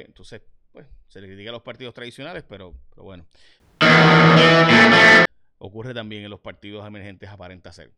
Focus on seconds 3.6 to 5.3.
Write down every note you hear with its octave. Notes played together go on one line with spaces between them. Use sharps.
E2 D#3
E3
A#2 A3
F3 A3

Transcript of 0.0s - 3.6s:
Entonces, pues se le critica a los partidos tradicionales, pero, pero bueno,